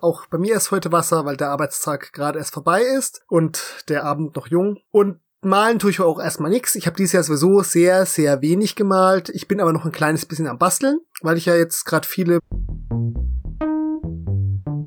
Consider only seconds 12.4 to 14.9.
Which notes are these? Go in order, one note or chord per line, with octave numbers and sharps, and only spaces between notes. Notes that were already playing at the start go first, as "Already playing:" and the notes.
F1
D#1
A#2
B1
D#1
D#4
E2
G2
D3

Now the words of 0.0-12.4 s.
Auch bei mir ist heute Wasser, weil der Arbeitstag gerade erst vorbei ist und der Abend noch jung. Und malen tue ich auch erstmal nix. Ich habe dieses Jahr sowieso sehr, sehr wenig gemalt. Ich bin aber noch ein kleines bisschen am Basteln, weil ich ja jetzt gerade viele